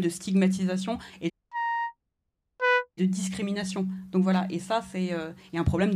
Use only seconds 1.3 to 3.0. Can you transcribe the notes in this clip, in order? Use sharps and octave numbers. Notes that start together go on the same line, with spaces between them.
A#5
B4